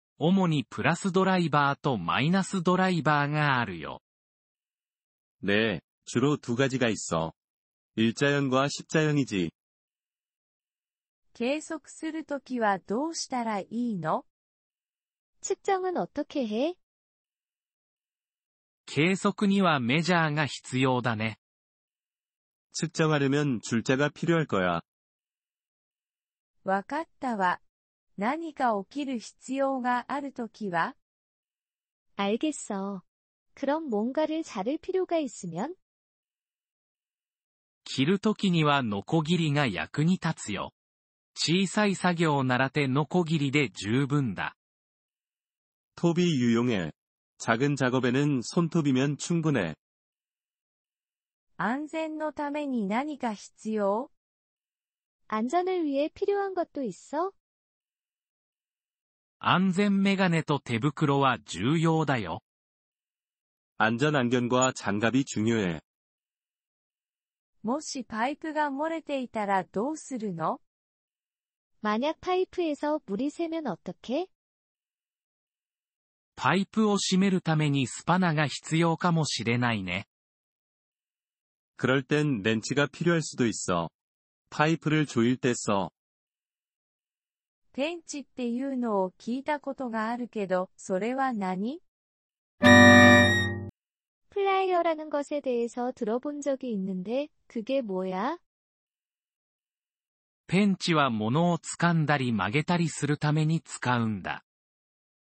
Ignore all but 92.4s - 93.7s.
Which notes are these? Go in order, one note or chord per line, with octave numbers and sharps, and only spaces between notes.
G2 A#2 B3 D5 A#6